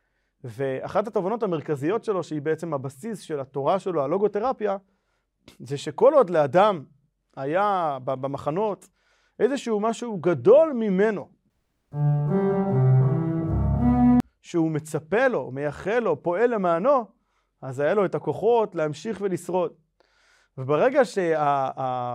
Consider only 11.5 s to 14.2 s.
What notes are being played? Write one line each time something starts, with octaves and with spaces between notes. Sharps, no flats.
D3
F#3 G3
C3
E3
C#2 G#2
B3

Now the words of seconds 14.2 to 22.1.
שהוא מצפה לו, מייחל לו, פועל למענו, אז היה לו את הכוחות להמשיך ולשרוד. וברגע שה,